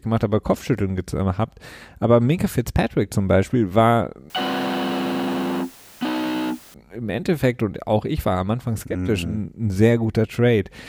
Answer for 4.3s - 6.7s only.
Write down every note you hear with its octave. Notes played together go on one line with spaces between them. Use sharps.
G3 C4 F4 B4 D5 F#5
B3 D#4